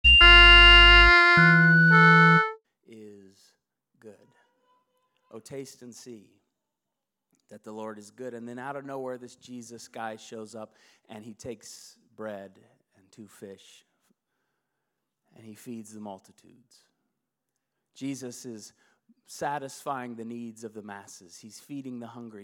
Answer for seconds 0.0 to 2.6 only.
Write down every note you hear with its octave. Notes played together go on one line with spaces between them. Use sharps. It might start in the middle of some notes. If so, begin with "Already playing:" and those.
B1 F7
G#1 F4
E3 F#6
A4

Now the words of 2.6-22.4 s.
is good. Oh, taste and see that the Lord is good. And then out of nowhere, this Jesus guy shows up and he takes bread and two fish and he feeds the multitudes. Jesus is satisfying the needs of the masses. He's feeding the hungry.